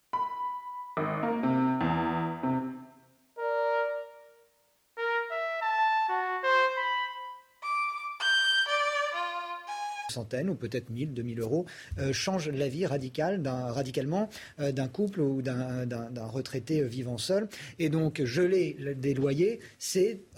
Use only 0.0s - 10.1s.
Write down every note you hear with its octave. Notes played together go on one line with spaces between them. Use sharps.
B5
G#1
A#3
C3
E2
C3
A#4 D5
A#4
E5
A5
F#4
C5
B5
D6
G6
D5
F4
G#5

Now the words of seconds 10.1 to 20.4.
centaines ou peut-être 1000, 2000 euros change la vie radicale radicalement d'un couple ou d'un retraité vivant seul. Et donc, je des loyers, c'est